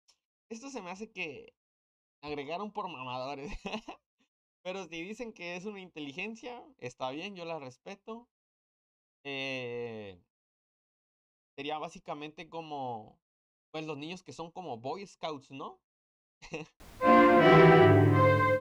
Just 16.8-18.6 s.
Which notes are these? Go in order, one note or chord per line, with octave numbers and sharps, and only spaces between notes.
A#3 D4 F4 C5
D#3 E3 E4 F#4 G4
G#2 D3
C5